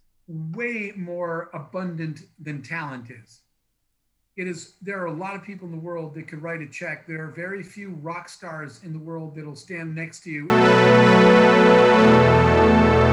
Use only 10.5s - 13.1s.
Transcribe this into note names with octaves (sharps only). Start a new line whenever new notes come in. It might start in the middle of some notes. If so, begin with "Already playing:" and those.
Already playing: B2 F#3 A3 A4
B4
B4
E2 B2 A3 A4